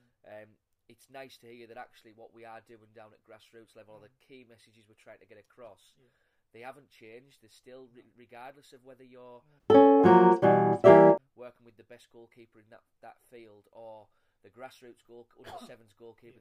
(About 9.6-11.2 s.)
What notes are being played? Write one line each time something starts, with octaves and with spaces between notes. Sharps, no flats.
C#4 A4
F3 F#3 A#3
B2 E3 G3
E3 G3 A#3 G4 D5 E5